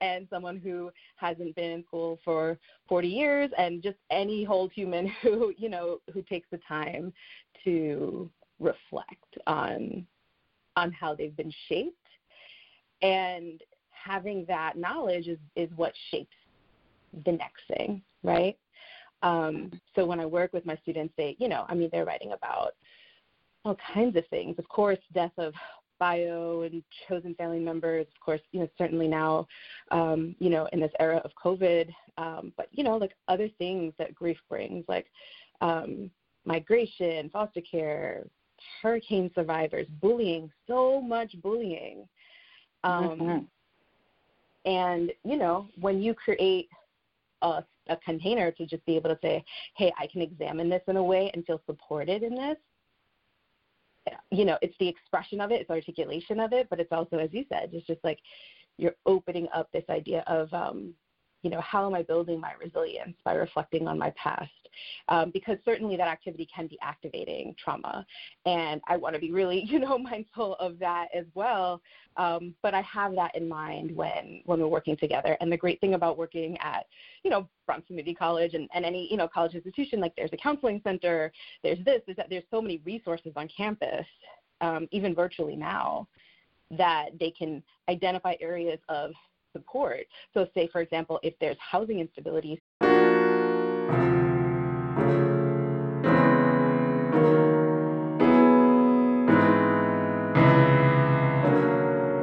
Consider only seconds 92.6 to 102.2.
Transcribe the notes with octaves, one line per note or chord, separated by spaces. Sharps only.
F3 A#3 D4 F#4
D2 C3 F3
C#3 F3 A3
E2 C#3 E3 G#3 C4
D#3 F#3 A#3
F#3 B3 E4 G#4
G#2 E3 G#3 C4 D#4
C#2 C3 E3
D3 F#3 A#3 C#4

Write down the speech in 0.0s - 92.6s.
and someone who hasn't been in school for 40 years and just any whole human who, you know, who takes the time to reflect on on how they've been shaped and having that knowledge is, is what shapes the next thing, right? Um, so when I work with my students, they, you know, I mean, they're writing about all kinds of things. Of course, death of bio and chosen family members. Of course, you know, certainly now, um, you know, in this era of COVID, um, but you know, like other things that grief brings, like um, migration, foster care, hurricane survivors, bullying, so much bullying. Um, mm-hmm. And, you know, when you create a, a container to just be able to say, hey, I can examine this in a way and feel supported in this, you know, it's the expression of it, it's articulation of it, but it's also, as you said, it's just like you're opening up this idea of um, you know, how am I building my resilience by reflecting on my past? Um, because certainly that activity can be activating trauma, and I want to be really, you know, mindful of that as well. Um, but I have that in mind when when we're working together. And the great thing about working at, you know, Bronx Community College and, and any, you know, college institution, like there's a counseling center, there's this, there's that, there's so many resources on campus, um, even virtually now, that they can identify areas of support. So, say for example, if there's housing instability,